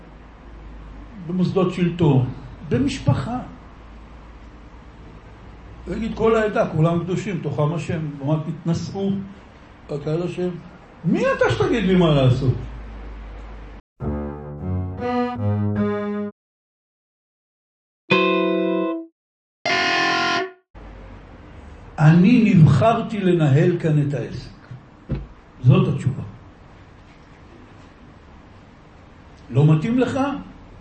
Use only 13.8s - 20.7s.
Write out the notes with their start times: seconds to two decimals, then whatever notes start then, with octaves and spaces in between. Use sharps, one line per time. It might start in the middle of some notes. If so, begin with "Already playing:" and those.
13.99 D2
14.59 F#2
14.99 B3
15.39 G#2
15.75 G#3
18.11 F#3 E4 B4 C5
19.66 F#4 F5